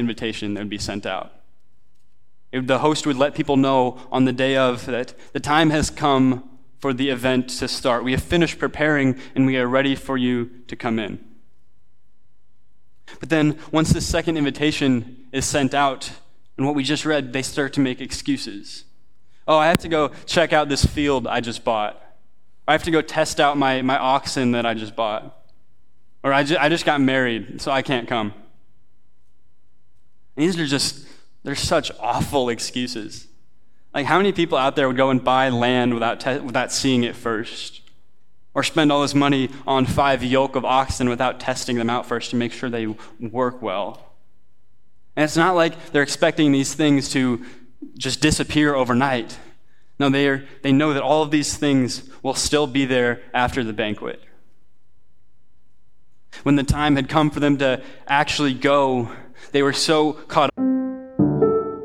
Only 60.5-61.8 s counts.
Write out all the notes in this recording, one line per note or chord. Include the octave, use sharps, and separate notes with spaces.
C4
D2
A4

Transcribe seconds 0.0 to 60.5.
invitation that would be sent out. It, the host would let people know on the day of that the time has come for the event to start. We have finished preparing and we are ready for you to come in. But then, once the second invitation is sent out, and what we just read, they start to make excuses. Oh, I have to go check out this field I just bought. I have to go test out my, my oxen that I just bought. Or I, I just got married, so I can't come. These are just, they're such awful excuses. Like, how many people out there would go and buy land without, te- without seeing it first? Or spend all this money on five yoke of oxen without testing them out first to make sure they work well? And it's not like they're expecting these things to just disappear overnight. No, they, are, they know that all of these things will still be there after the banquet. When the time had come for them to actually go, they were so caught